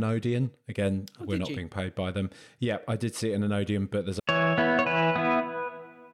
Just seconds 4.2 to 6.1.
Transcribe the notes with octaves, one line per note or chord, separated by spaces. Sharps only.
E3 C#5
B3 E4
C#5
E3 B4
B3 E4